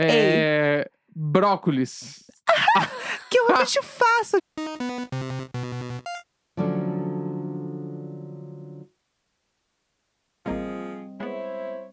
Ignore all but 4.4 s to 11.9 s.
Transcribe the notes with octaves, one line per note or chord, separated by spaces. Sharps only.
D#4
B3
C3
B2
F5
D3 F3 F#3 A3 C#4 D4
A1 F3 G3 A#3 C4 F4 G#4 D#5
G#3 B3 E4 C5 C#5 E5